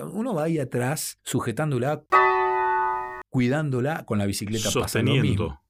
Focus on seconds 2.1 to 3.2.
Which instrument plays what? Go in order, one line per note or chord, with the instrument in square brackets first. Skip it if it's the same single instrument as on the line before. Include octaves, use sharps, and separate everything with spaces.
[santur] F#4 D#5 A5 B5